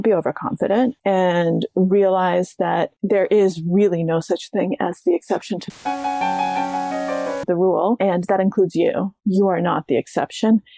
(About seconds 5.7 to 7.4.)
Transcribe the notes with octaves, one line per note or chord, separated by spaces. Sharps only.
C#4 F#5 G#5
F#5 G#5
F#3 G5 A5
F#5 G#5
C#4 G5 A5
F#5 G#5
C#4 C#5 D#5
C5 D5
C#4 B4 C#5